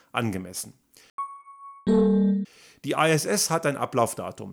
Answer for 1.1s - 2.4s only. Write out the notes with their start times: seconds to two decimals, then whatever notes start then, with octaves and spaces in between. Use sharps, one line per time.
1.18 C#6
1.87 G3 A#3 A4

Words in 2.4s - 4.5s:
Die ISS hat ein Ablaufdatum.